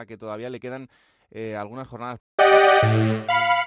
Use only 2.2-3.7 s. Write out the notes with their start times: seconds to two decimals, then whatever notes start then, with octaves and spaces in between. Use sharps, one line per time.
2.39 G4 D5 D#5 F#5 G5
2.82 A2
3.28 F5 B5 C#7